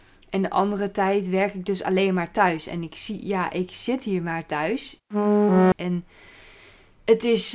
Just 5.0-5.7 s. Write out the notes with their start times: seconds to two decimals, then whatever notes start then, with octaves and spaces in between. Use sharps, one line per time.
5.13 G#3
5.49 F#3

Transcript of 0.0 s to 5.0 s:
En de andere tijd werk ik dus alleen maar thuis. En ik zie, ja, ik zit hier maar thuis.